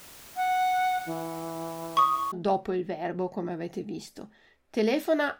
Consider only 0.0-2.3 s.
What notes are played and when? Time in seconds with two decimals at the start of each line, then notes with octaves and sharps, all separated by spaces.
0.36 F#5
1.07 E3
1.97 C#6 D#6